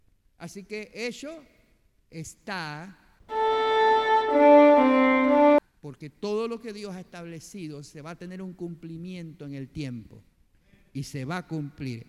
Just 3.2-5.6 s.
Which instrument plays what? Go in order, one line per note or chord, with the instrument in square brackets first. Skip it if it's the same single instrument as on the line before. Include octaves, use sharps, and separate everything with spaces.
[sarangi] A4
D4
C4
D4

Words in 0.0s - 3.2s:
Así que hecho está